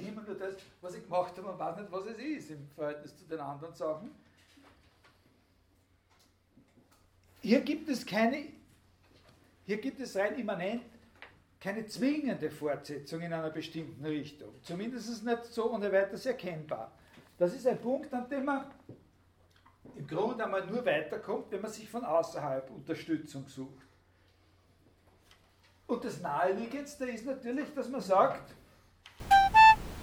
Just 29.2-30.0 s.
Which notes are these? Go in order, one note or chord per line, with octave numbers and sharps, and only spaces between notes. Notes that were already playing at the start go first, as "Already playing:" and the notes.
G5
A5